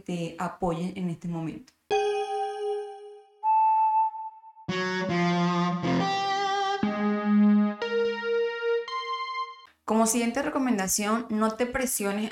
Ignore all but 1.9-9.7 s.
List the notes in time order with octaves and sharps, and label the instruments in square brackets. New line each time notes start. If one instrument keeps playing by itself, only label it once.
[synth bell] G#4 G5
[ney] A5
[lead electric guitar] F#3
F3
C3 F3
G4
[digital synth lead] G#3
A#4
A#4
C6